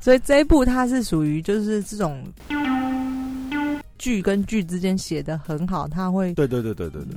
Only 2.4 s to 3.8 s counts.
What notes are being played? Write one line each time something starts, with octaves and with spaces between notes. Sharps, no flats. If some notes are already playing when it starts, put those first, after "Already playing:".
D4
C4
D4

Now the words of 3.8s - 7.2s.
剧跟剧之间写的很好，他会对对对对对对。